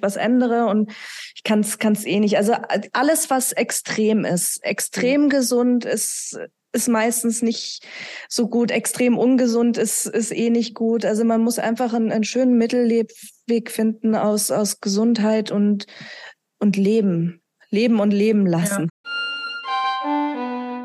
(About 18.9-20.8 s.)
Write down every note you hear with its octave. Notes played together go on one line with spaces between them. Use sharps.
F6
G5 C6
D4
B3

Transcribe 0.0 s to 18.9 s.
was ändere und ich kann es eh nicht. Also alles, was extrem ist, extrem mhm. gesund ist, ist meistens nicht so gut. Extrem ungesund ist, ist eh nicht gut. Also man muss einfach einen, einen schönen Mittellebweg finden aus, aus Gesundheit und, und Leben. Leben und leben lassen.